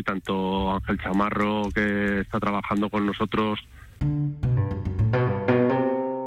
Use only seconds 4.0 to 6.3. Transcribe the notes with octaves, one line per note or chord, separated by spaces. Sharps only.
D3
B2
G2
F#2
F#2
A2
B2
G2
B2
C3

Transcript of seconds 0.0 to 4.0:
Y tanto Ángel Chamarro que está trabajando con nosotros,